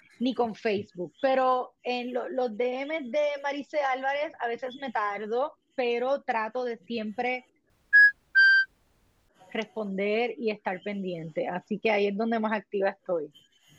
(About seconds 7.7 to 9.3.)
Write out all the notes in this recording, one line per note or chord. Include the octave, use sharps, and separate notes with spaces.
G#6
G6